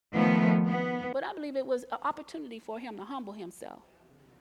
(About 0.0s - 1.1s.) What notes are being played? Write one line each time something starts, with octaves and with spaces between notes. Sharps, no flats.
D#3 F3 A3 B3
B3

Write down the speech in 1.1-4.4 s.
But I believe it was an opportunity for him to humble himself.